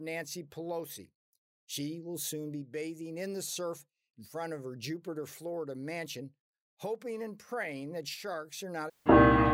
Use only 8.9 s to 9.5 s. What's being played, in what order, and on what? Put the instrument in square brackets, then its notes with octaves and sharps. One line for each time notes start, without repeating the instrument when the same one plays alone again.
[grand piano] C2 [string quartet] A#2 D#3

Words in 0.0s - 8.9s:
Nancy Pelosi. She will soon be bathing in the surf in front of her Jupiter, Florida mansion, hoping and praying that sharks are not